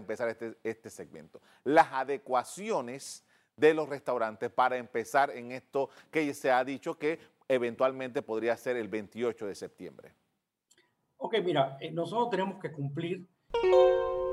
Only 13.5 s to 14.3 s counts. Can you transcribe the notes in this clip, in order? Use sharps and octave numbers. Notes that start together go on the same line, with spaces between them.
A#4
F#4
C5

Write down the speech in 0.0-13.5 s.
empezar este, este segmento. Las adecuaciones de los restaurantes para empezar en esto que se ha dicho que eventualmente podría ser el 28 de septiembre. Ok, mira, eh, nosotros tenemos que cumplir